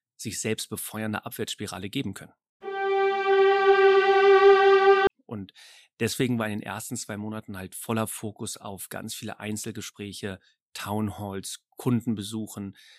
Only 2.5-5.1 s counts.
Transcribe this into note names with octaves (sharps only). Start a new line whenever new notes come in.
G4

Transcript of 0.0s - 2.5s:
sich selbst befeuernde Abwärtsspirale geben können.